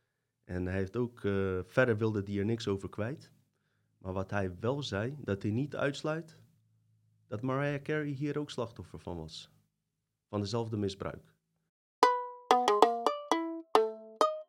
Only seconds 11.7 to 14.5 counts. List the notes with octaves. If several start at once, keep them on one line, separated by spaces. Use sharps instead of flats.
B4
B3
G#3
A#3
D5
E4
A3
D#5